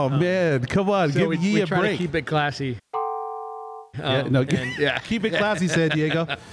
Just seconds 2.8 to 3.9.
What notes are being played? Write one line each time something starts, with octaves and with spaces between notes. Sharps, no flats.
A4 F#5 G5 A#5 C6 D6